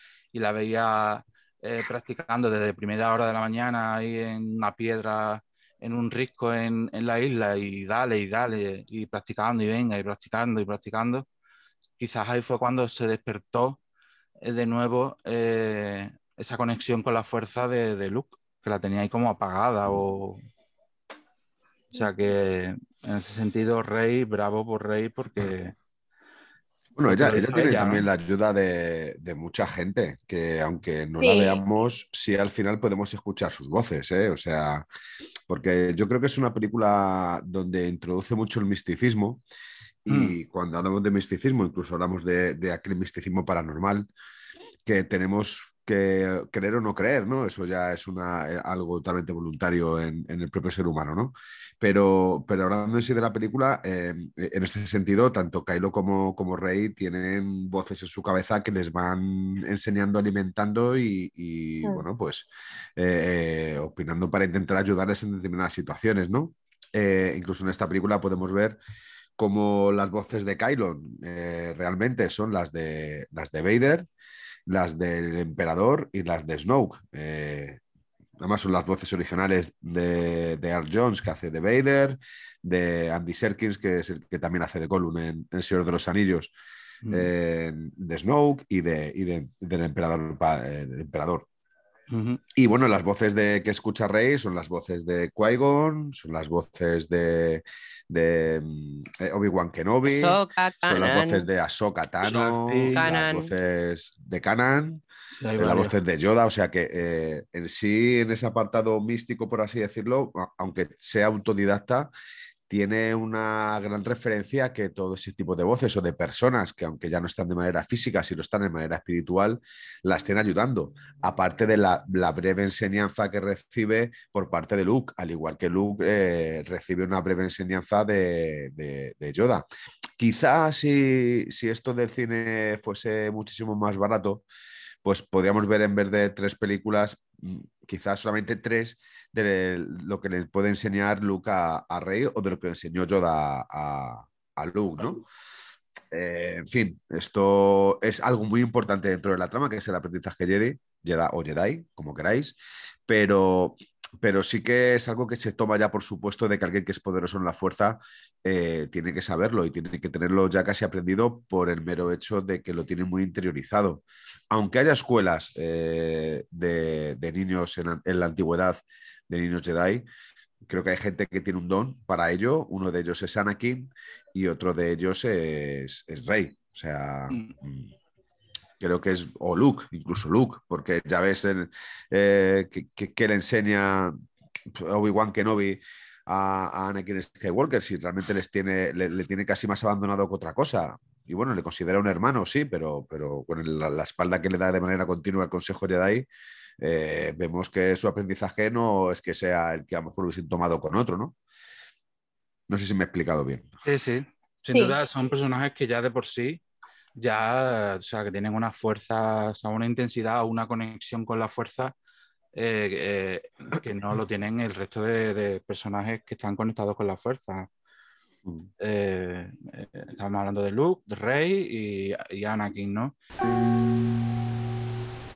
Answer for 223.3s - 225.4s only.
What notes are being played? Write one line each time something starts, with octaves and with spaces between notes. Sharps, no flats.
A#2 F#4 G5